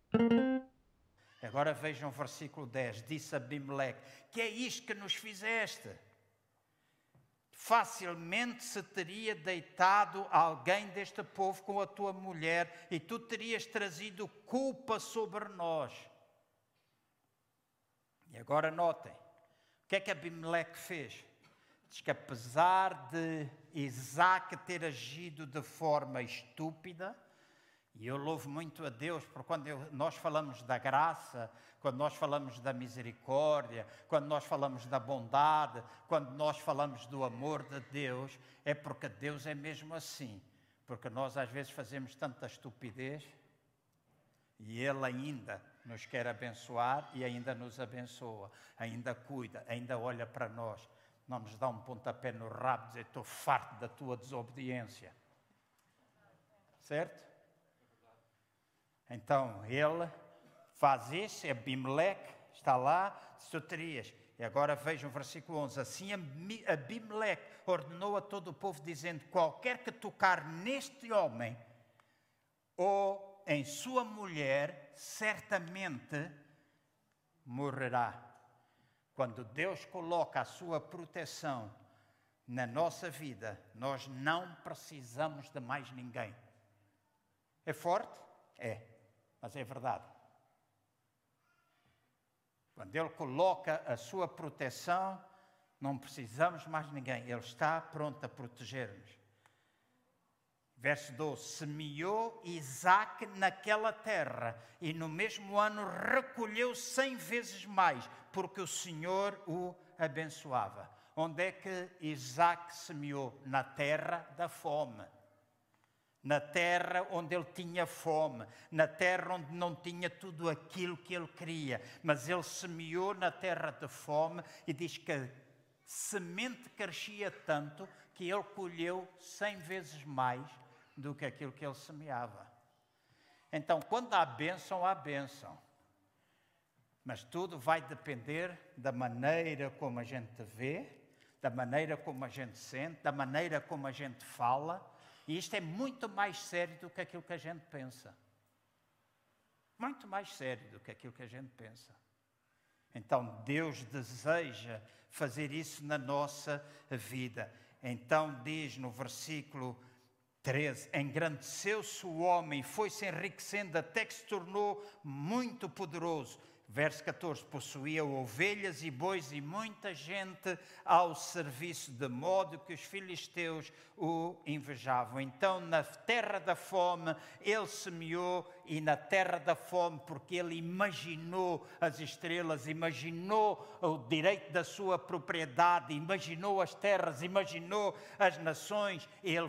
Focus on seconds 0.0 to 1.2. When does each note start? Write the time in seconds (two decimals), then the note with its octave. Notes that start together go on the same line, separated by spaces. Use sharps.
0.14 A3
0.19 A#3
0.31 A#3
0.37 C4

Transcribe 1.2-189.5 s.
Agora vejam o versículo 10. Disse Abimeleque: Que é isto que nos fizeste? Facilmente se teria deitado alguém deste povo com a tua mulher e tu terias trazido culpa sobre nós. E agora notem, o que é que Abimeleque fez? Diz que apesar de Isaac ter agido de forma estúpida, e eu louvo muito a Deus, porque quando eu, nós falamos da graça, quando nós falamos da misericórdia, quando nós falamos da bondade, quando nós falamos do amor de Deus, é porque Deus é mesmo assim. Porque nós às vezes fazemos tanta estupidez e Ele ainda nos quer abençoar e ainda nos abençoa, ainda cuida, ainda olha para nós. Não nos dá um pontapé no rabo e dizer: Estou farto da tua desobediência. Certo? Então ele faz isso, Abimeleque está lá, soterias. E agora vejam o versículo 11. Assim Abimeleque ordenou a todo o povo, dizendo: Qualquer que tocar neste homem ou em sua mulher, certamente morrerá. Quando Deus coloca a sua proteção na nossa vida, nós não precisamos de mais ninguém. É forte? É mas é verdade. Quando Ele coloca a sua proteção, não precisamos mais ninguém, Ele está pronto a proteger-nos. Verso 12: Semeou Isaac naquela terra e no mesmo ano recolheu cem vezes mais, porque o Senhor o abençoava. Onde é que Isaac semeou? Na terra da fome. Na terra onde ele tinha fome, na terra onde não tinha tudo aquilo que ele queria, mas ele semeou na terra de fome e diz que a semente crescia tanto que ele colheu cem vezes mais do que aquilo que ele semeava. Então, quando há bênção, há bênção. Mas tudo vai depender da maneira como a gente vê, da maneira como a gente sente, da maneira como a gente fala. E isto é muito mais sério do que aquilo que a gente pensa. Muito mais sério do que aquilo que a gente pensa. Então Deus deseja fazer isso na nossa vida. Então diz no versículo 13: Engrandeceu-se o homem, foi-se enriquecendo até que se tornou muito poderoso. Verso 14: Possuía ovelhas e bois e muita gente ao serviço, de modo que os filisteus o invejavam. Então, na terra da fome, ele semeou e na terra da fome, porque ele imaginou as estrelas, imaginou o direito da sua propriedade, imaginou as terras, imaginou as nações, ele